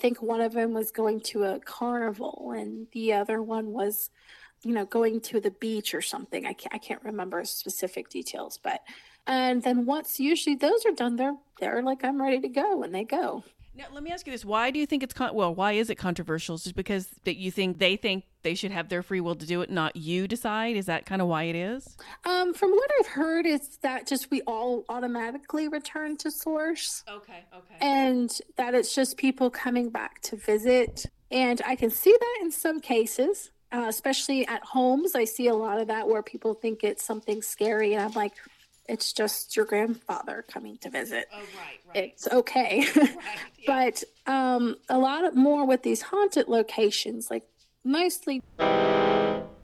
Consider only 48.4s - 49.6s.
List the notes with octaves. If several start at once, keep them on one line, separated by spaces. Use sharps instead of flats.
G#2 C3 E3 G3 G#3